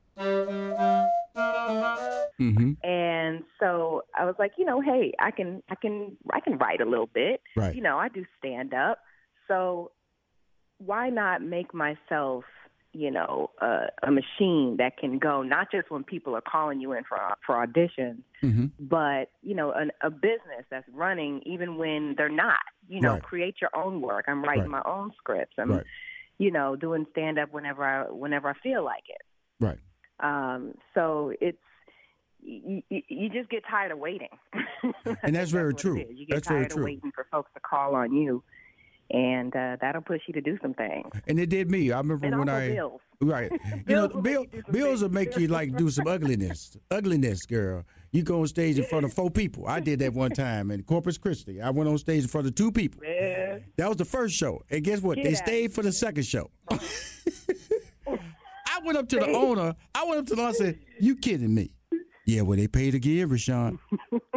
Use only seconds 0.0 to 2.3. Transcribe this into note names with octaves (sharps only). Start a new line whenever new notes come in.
G3 D5
D5
G3 D#5
E5
G3 F5
A#3 E5
A#3
A3 E5
A#3
B3 D#5
D5